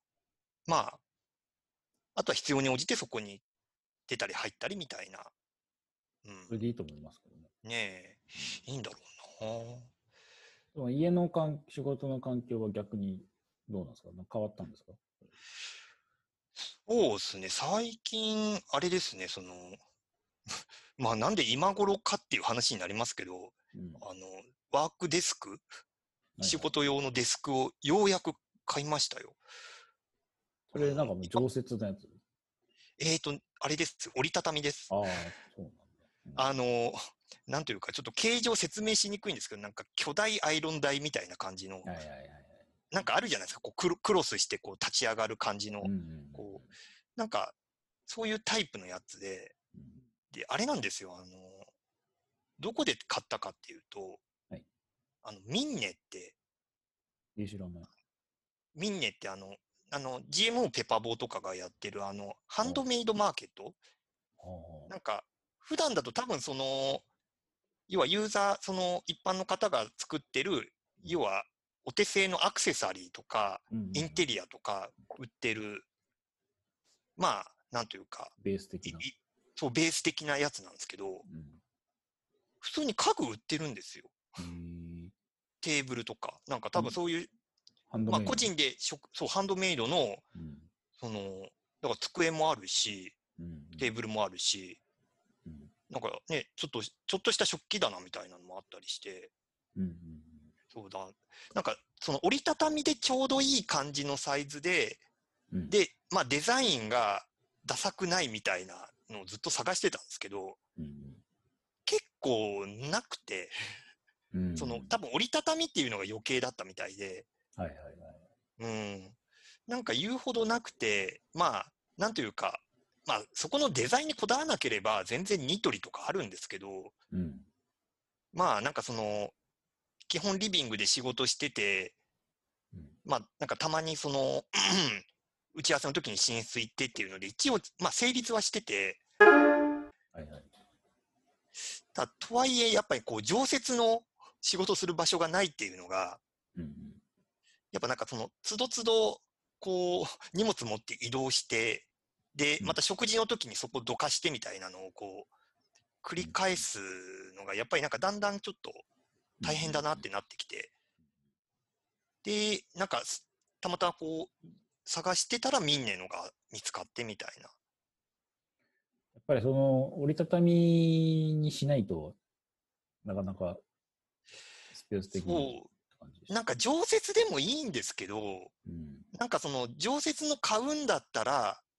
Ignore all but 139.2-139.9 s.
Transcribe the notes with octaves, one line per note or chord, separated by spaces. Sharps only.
G#4
F4
D4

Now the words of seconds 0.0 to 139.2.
まあ、あとは必要に応じてそこに出たり入ったりみたいな。うん。それでいいと思いますけどね。ねえ、いいんだろうな。でも家の環仕事の環境は逆にどうなんですか？変わったんですか？そうですね。最近、あれですね、その、まあなんで今頃かっていう話になりますけど、うんあの、ワークデスク、い仕事用のデスクをようやく買いましたよ。それなんかもう常設のやつ？えーと、あれです。折りたたみです。ああ、そうなんだ。あの、なんというか、ちょっと形状説明しにくいんですけど、なんか巨大アイロン台みたいな感じの、はいはいはいはい。なんかあるじゃないですか。こうクロクロスしてこう立ち上がる感じの、うんうんこなんか、そういうタイプのやつで、うんで、あれなんですよ。あの、どこで買ったかっていうと、はいあの、ミンネって、いい知らない。ミンネってあの、あの、GMO ペパボーとかがやってるあの、ハンドメイドマーケット？はなんか、普段だと多分その、要はユーザー、その一般の方が作ってる、要はお手製のアクセサリーとか、インテリアとか売ってる、まあ、なんというか、ベース的な。そう、ベース的なやつなんですけど、うん普通に家具売ってるんですよ。テーブルとか。なんか多分そういう。まあ個人で食、そう、ハンドメイドの、うん。その、だから机もあるし、うんテーブルもあるし、うん。なんかね、ちょっと、ちょっとした食器棚みたいなのもあったりして、そうだ。なんか、その折りたたみでちょうどいい感じのサイズで、うん、で、まあデザインがダサくないみたいなのをずっと探してたんですけど、うん。結構なくて、うん、その多分折りたたみっていうのが余計だったみたいで、はいはいはい。うん。なんか言うほどなくて、まあ、なんというか、まあそこのデザインにこだわらなければ全然ニトリとかあるんですけど、うん。まあなんかその、基本リビングで仕事してて、うんまあなんかたまにその、打ち合わせの時に寝室行ってっていうので、一応、まあ成立はしてて、